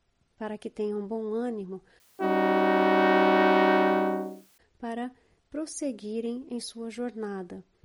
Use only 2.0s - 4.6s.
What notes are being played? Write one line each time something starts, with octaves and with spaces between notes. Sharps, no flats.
G3 C#4 D#4 F#4